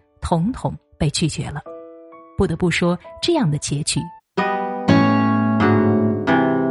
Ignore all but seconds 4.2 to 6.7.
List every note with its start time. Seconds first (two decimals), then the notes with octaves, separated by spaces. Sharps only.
4.37 G3 B3 D#5
4.88 A2 C#4 C#5
5.60 G#2 D3 F#4
6.27 C3 E3